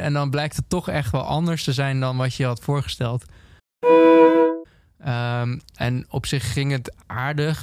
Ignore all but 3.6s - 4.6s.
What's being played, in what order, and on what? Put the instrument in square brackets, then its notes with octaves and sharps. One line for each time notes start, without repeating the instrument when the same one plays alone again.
[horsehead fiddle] E4 B4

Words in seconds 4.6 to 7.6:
Ehm, en op zich ging het aardig.